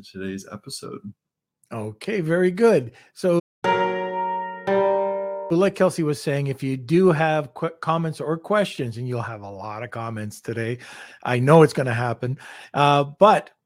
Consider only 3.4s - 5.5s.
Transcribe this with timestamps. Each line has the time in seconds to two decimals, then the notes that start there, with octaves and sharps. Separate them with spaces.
3.64 F#3 A#4
4.67 G3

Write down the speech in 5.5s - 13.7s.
like Kelsey was saying, if you do have qu- comments or questions, and you'll have a lot of comments today, I know it's going to happen, uh, but